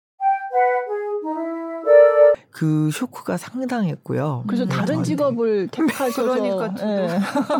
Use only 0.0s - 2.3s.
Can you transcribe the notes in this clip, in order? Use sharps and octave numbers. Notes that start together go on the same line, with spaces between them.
G5
B4 F#5
G#4
D#4
E4
A4 A#4 D5 E6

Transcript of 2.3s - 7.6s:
그 쇼크가 상당했고요. 그래서 음, 다른 직업을 택하셔서 그러니까 네.